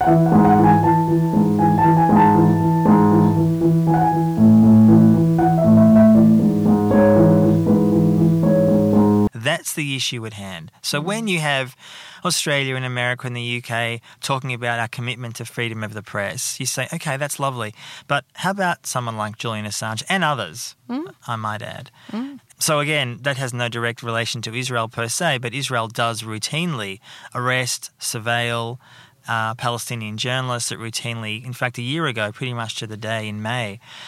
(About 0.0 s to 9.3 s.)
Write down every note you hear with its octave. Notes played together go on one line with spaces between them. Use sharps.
F#5
E3 E5
F#5
G#2
F#5
E3
G#5
E3 A5
E3
G#2
E3 G#5
A5
E3
G#5
G#2
A5
E3
E3
G#2
E3
E3
E3
E3 G#5
F#5
G#5
E3
A2
A2
E3
E3
E3 F#5
E5
A2
E5
A2
E5
E3 D5
G#2
G#2
G#2 C#5
E3
E3
G#2 B4
E3
E3
G#2 C#5
G#2
G#2